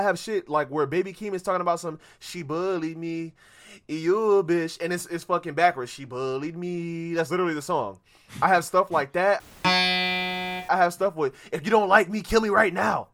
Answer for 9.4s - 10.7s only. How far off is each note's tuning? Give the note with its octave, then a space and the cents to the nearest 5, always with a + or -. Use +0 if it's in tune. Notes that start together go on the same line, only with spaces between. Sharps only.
F#3 -25